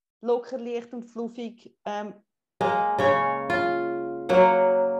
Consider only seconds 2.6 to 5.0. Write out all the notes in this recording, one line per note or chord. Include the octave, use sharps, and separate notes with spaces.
G#3 A#3
C#3 C#4 C#5
F4
F#3 A#3 F#5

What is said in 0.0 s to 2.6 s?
locker, leicht und fluffig ähm,